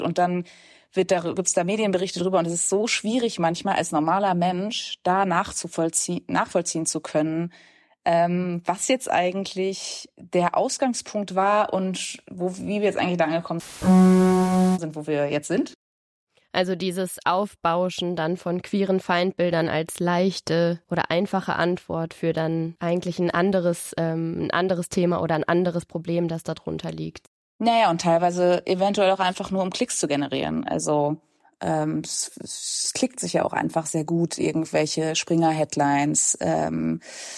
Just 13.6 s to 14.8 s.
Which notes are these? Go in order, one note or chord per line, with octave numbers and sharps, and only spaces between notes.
F#3